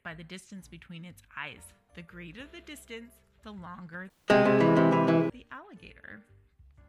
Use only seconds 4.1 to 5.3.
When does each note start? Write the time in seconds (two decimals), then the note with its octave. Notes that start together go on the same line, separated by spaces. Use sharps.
4.30 C3 G#3
4.45 C3
4.60 E3
4.76 C3
4.92 E3
5.08 E3